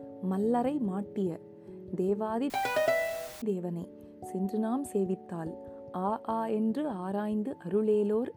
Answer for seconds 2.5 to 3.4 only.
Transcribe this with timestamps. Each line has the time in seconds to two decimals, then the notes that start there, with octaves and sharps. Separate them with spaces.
2.54 G5
2.65 B4
2.76 D#5
2.88 E5